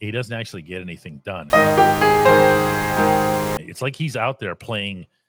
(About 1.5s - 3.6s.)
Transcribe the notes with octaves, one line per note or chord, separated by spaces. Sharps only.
G#2 D#3 D#5
G4
G#4
G#2 D#3 C5
G#2 D#3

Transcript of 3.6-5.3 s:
It's like he's out there playing